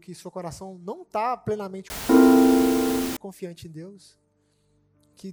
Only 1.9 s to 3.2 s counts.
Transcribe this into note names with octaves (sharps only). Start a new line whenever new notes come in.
A#3 C4 E4 F4 A4 A#4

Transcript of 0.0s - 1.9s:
que seu coração não está plenamente